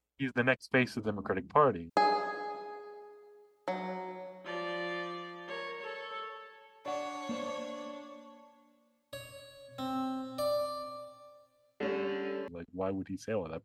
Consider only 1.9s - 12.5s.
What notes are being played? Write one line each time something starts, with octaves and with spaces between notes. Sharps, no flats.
G#4
F#3
F3 D5
A#4 C#5
A4 C#5
D4 C#5 D5 F#5
A#3 D4 C5
C#5
C4
D5
D3 G3 C#4